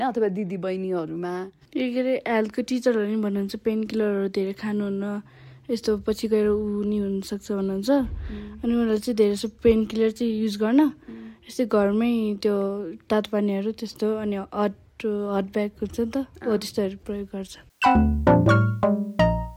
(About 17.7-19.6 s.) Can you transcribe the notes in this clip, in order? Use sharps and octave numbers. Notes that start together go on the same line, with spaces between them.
C4 F#5 B5 F#6 E7
D2
F2 A#2 F3 G3 D4
A2 G3 C#6 F6
G3 G#3
A#1 D#5 A#5